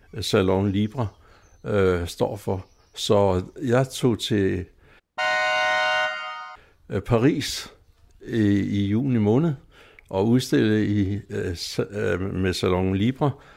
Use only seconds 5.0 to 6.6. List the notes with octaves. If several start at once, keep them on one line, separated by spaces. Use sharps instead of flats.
D#5 F#5 A#5 C6 D#6 F6